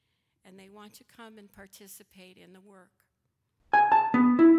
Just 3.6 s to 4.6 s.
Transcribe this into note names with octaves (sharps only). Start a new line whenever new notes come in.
G#5
A5
B3
E4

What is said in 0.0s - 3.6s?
and they want to come and participate in the work.